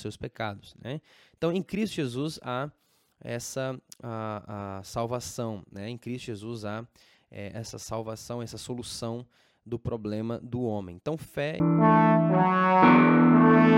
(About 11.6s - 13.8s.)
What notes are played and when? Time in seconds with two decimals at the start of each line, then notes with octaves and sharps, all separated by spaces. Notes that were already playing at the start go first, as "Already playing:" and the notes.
Already playing: E3 D4
11.79 A3
12.31 F#3
12.82 E3 B3 D4
13.34 A3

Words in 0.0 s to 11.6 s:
seus pecados. Né? Então, em Cristo Jesus há essa a, a salvação, né? em Cristo Jesus há é, essa salvação, essa solução do problema do homem. Então, fé